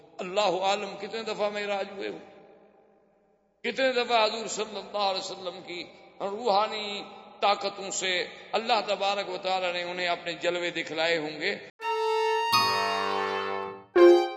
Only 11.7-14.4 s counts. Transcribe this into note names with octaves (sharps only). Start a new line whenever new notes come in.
A4 A#5
G2 A4 C#6 D#6
F4 G#4 C5 G5